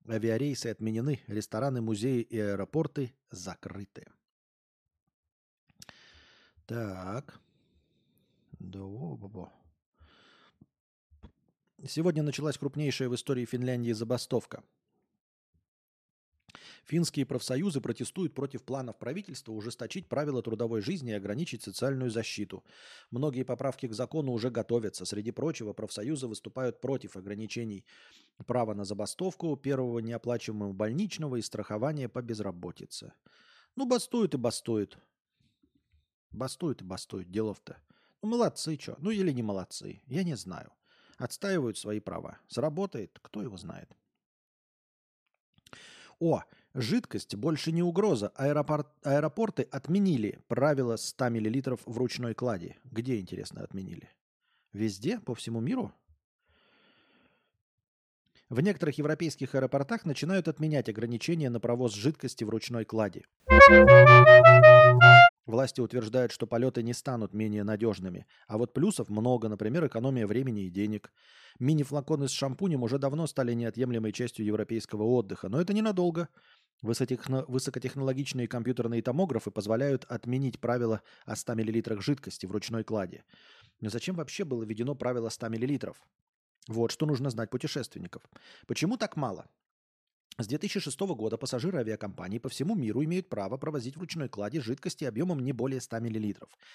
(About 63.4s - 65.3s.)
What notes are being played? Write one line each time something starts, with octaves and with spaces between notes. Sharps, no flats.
C#2 C5
C#5
C#2 C5
B2 C#5
B2 D5
B2 D#5
B2 E5
B2 D#5
B2
B2 F5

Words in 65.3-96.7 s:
Власти утверждают, что полеты не станут менее надежными. А вот плюсов много, например, экономия времени и денег. Мини-флаконы с шампунем уже давно стали неотъемлемой частью европейского отдыха, но это ненадолго. Высокотехнологичные компьютерные томографы позволяют отменить правило о 100 мл жидкости в ручной кладе. Но зачем вообще было введено правило 100 мл? Вот что нужно знать путешественников. Почему так мало? С 2006 года пассажиры авиакомпаний по всему миру имеют право провозить в ручной кладе жидкости объемом не более 100 мл.